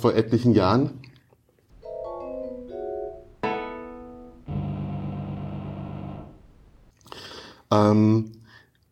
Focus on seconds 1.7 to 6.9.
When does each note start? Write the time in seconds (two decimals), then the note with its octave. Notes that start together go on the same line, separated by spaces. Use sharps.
1.82 A4 B4 C5 D#5 E5 A#5
2.04 F4 B4 C#5 G#5 A5 C#6
2.20 C4 B4 C5 D#5
2.42 B3 B4
2.68 F4 F#4 G#4 C#5 E5 F#5
3.43 B3 E4 A4
4.48 C#2 G2 D3